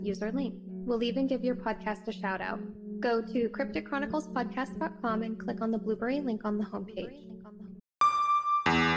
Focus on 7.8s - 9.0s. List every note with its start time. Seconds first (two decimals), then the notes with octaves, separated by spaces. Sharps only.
8.01 D6
8.66 E2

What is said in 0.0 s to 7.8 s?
use our link. We'll even give your podcast a shout out. Go to crypticchroniclespodcast.com and click on the Blubrry link on the homepage.